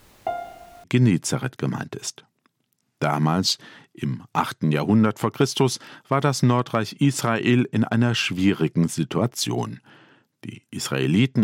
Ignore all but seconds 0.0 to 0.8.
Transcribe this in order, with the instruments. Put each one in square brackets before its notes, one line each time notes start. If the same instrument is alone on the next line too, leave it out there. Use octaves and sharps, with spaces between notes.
[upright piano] F5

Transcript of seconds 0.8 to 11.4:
Genezareth gemeint ist. Damals, im 8. Jahrhundert vor Christus, war das Nordreich Israel in einer schwierigen Situation. Die Israeliten